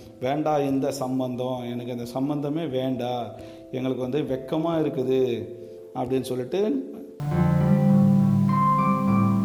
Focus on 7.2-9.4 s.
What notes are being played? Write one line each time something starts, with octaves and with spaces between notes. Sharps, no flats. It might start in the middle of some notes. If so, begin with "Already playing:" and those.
Already playing: D3
F2
G3
A2
A2
C4 C6
G3 D6
A2 D6